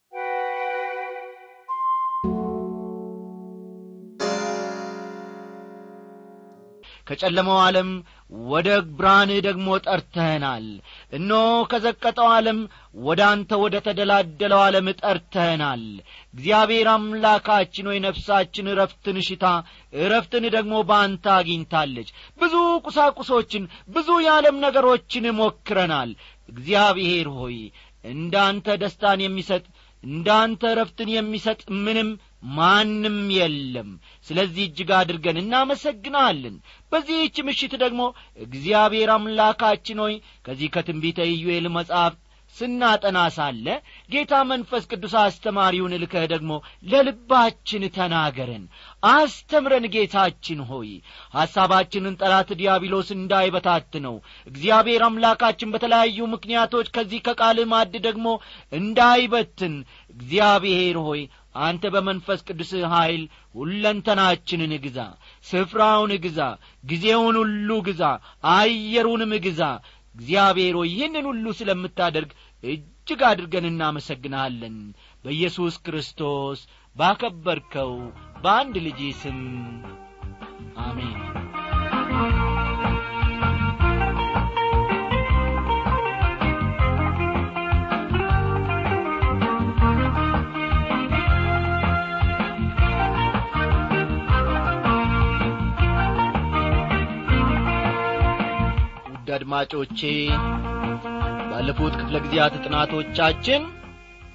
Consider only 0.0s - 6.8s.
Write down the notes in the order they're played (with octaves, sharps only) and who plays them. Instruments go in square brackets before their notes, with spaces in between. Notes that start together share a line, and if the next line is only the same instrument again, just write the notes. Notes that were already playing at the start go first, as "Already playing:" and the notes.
[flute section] F#4 B4 F#5 G5
[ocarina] C6
[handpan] F#3 A3 F#4
[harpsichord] C#3 F#3 G#3 G#4 D5 F5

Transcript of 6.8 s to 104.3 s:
ከጨለመው ዓለም ወደ ብርሃንህ ደግሞ ጠርተህናል። እኖ ከዘቀጠው ዓለም ወደ አንተ ወደ ተደላደለው ዓለም ጠርተህናል። እግዚአብሔር አምላካችን ወይ ነፍሳችን እረፍትን ሽታ እረፍትን ደግሞ በአንተ አግኝታለች። ብዙ ቁሳቁሶችን ብዙ የዓለም ነገሮችን ሞክረናል። እግዚአብሔር ሆይ እንዳንተ ደስታን የሚሰጥ እንዳንተ እረፍትን የሚሰጥ ምንም ማንም የለም። ስለዚህ እጅግ አድርገን እናመሰግናለን። በዚህች ምሽት ደግሞ እግዚአብሔር አምላካችን ሆይ ከዚህ ከትንቢተ ኢዩኤል መጽሐፍ ስናጠና ሳለ ጌታ መንፈስ ቅዱስ አስተማሪውን ልከህ ደግሞ ለልባችን ተናገረን። አስተምረን ጌታችን ሆይ ሐሳባችንን ጠላት ዲያብሎስ እንዳይበታት ነው እግዚአብሔር አምላካችን በተለያዩ ምክንያቶች ከዚህ ከቃል ማድ ደግሞ እንዳይበትን እግዚአብሔር ሆይ አንተ በመንፈስ ቅዱስ ኀይል ሁለንተናችንን ግዛ ስፍራውን ግዛ ጊዜውን ሁሉ ግዛ አየሩንም ግዛ። እግዚአብሔር ሆይ ይህንን ሁሉ ስለምታደርግ እጅግ አድርገን እናመሰግንሃለን በኢየሱስ ክርስቶስ ባከበርከው በአንድ ልጅ ስም አሜን አድማጮቼ ባለፉት ክፍለ ጊዜያት ጥናቶቻችን